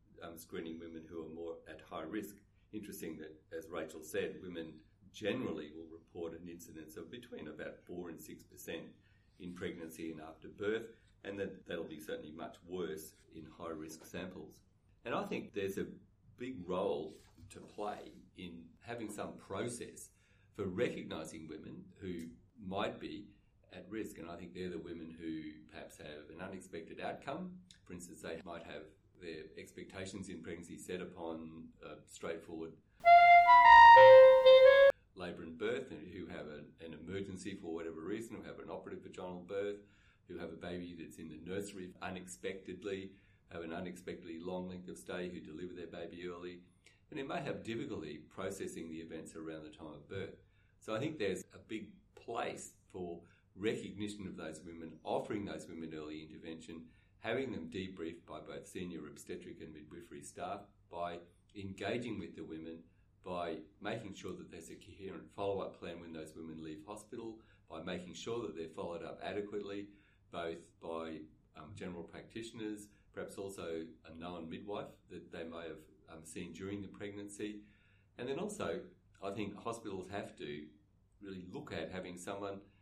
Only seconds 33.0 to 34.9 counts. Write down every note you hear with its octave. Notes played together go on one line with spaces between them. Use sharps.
F5
B5
A#5
C5
C5
C#5